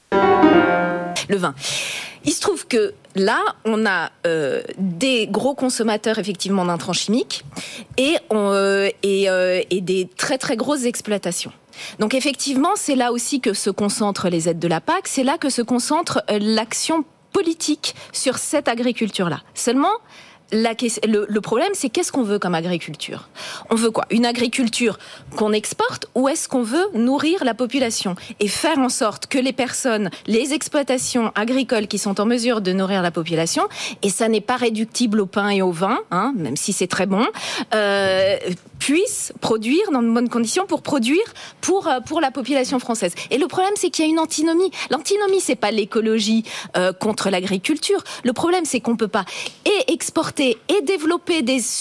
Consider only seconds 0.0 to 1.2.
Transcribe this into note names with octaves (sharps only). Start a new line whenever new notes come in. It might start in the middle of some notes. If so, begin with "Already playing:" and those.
G3
F#4
G3
D#4
F3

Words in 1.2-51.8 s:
Le vin. Il se trouve que là, on a euh, des gros consommateurs effectivement d'intrants chimiques et, on, euh, et, et des très très grosses exploitations. Donc effectivement, c'est là aussi que se concentrent les aides de la PAC, c'est là que se concentre l'action politique sur cette agriculture-là. Seulement, le, le, problème, c'est qu'est-ce qu'on veut comme agriculture? On veut quoi? Une agriculture qu'on exporte ou est-ce qu'on veut nourrir la population et faire en sorte que les personnes, les exploitations agricoles qui sont en mesure de nourrir la population, et ça n'est pas réductible au pain et au vin, hein, même si c'est très bon, euh, puissent produire dans de bonnes conditions pour produire pour euh, pour la population française. Et le problème, c'est qu'il y a une antinomie. L'antinomie, c'est pas l'écologie euh, contre l'agriculture. Le problème, c'est qu'on peut pas et exporter et développer des,